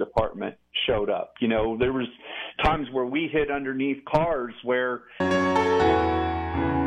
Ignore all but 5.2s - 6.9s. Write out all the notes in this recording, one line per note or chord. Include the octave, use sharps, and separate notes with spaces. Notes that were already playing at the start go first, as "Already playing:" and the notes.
Already playing: F#2 F#3 C#5
C#5
A4
E2 E3 F#4
E2 C#3 E3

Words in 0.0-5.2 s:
department showed up. You know, there was times where we hid underneath cars where,